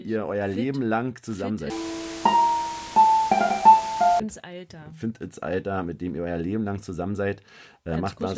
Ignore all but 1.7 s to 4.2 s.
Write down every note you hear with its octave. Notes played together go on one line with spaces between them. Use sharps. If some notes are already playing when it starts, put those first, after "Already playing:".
Already playing: E4 A4 G5
A#5
A5
G5
F5
G5
A5
F5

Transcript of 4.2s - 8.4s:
ins Alter. Find ins Alter, mit dem ihr euer Leben lang zusammen seid. Äh, ganz macht kurz, was.